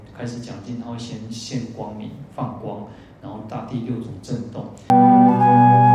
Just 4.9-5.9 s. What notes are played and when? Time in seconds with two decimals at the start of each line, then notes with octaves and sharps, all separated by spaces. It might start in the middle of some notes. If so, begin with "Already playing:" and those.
Already playing: B2 G3 B3 G5
5.28 A5
5.39 G#5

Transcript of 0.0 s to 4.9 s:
开始讲经，他会先现光明放光，然后大地六种震动。